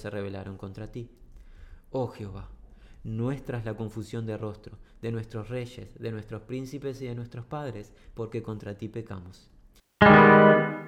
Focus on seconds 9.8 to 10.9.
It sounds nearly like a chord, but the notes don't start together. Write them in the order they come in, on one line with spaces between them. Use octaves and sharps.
G#3 G3 D#3 B3